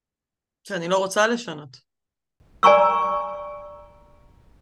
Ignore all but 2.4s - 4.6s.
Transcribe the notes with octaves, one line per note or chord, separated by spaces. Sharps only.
D5 G#5 A#5 C#6 E6